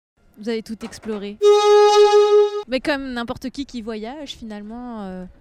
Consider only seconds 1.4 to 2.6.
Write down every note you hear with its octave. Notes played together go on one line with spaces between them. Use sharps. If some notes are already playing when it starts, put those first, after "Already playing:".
G#4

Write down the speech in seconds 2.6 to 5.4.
Mais comme n'importe qui qui voyage, finalement,